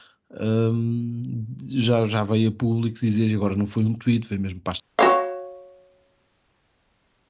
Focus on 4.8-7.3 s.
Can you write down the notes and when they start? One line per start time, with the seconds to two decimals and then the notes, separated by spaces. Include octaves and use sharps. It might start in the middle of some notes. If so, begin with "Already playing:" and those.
4.99 F#4 C#5 F5